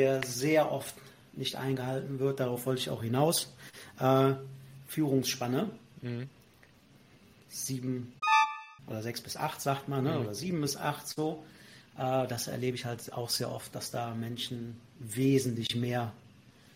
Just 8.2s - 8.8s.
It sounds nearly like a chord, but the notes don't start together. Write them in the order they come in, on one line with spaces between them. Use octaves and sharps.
D#6 A5 D6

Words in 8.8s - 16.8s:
oder sechs bis acht, sagt man, ne? Mhm. oder sieben bis acht so. Äh, das erlebe ich halt auch sehr oft, dass da Menschen wesentlich mehr